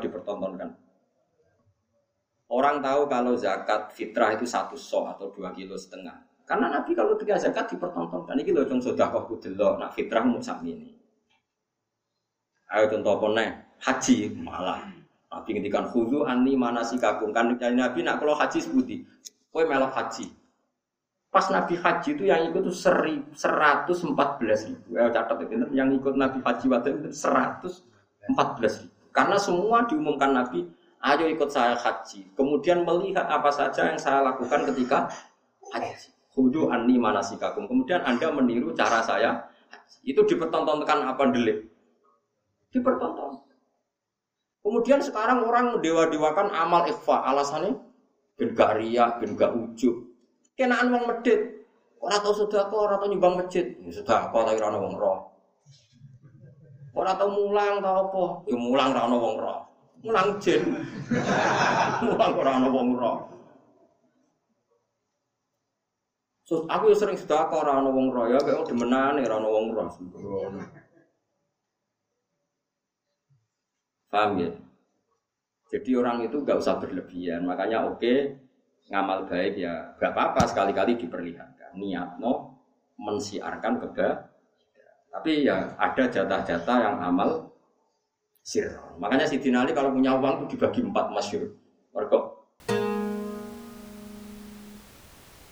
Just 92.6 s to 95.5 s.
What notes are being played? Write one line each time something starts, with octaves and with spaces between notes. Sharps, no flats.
G#3 A#3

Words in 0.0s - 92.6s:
dipertontonkan. Orang tahu kalau zakat fitrah itu satu so atau dua kilo setengah. Karena Nabi kalau tiga zakat dipertontonkan. Ini loh dong sudah kok kudelok. Nah fitrah mau ini. Ayo contoh apa? Haji malah. Nabi ngendikan mana sih kakung kan Nabi nak kalau haji sebuti. Kue melok haji. Pas Nabi haji itu yang ikut tuh seratus empat belas ribu. Eh, catat itu yang ikut Nabi haji waktu itu seratus empat belas ribu. Karena semua diumumkan Nabi ayo ikut saya haji. Kemudian melihat apa saja yang saya lakukan ketika haji. Hudu anni manasikakum. Kemudian Anda meniru cara saya. Itu dipertontonkan apa delik? Dipertonton. Kemudian sekarang orang dewa-dewakan amal ikhfa. Alasannya ben gak riak, ben gak ujub. Kenaan wong medit. Ora tau sedekah, ora tau nyumbang masjid. Ya sedekah tapi ora wong roh. Ora tau mulang tau apa? Ya mulang ora wong roh mulang jin. Mulang ora ana wong roh. So, aku sering kok orang wong roh ya, kayak demenan ora ono wong roh. Paham ya? Jadi orang itu nggak usah berlebihan. Makanya oke ngamal baik ya gak apa-apa sekali-kali diperlihatkan. Niat no mensiarkan kebahagiaan. Tapi ya ada jatah-jatah yang amal sirron. Makanya si Ali kalau punya uang itu dibagi empat masyur. Mereka